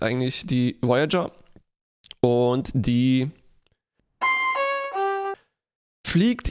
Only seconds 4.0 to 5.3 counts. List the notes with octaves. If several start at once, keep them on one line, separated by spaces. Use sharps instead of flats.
C6
C#5
G4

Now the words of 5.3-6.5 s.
fliegt